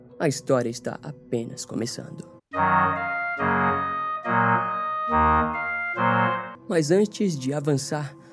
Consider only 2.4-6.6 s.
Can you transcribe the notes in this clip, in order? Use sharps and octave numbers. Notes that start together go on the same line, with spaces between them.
F#2 D#3 F#3 D#5
F5
F#2 C#3 F#3 A#3 D#5
A#2 F#3 A#3 D#5
D#2 D#3 A#3
F5
A#2 F#3 A#3 C5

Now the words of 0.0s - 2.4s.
a história está apenas começando.